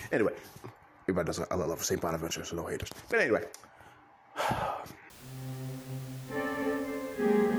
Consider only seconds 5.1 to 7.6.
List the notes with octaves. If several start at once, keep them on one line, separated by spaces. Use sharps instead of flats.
C3
C4 C#4 A4 D5
C5
F#3 G#3 A#3 C4 G4 G#4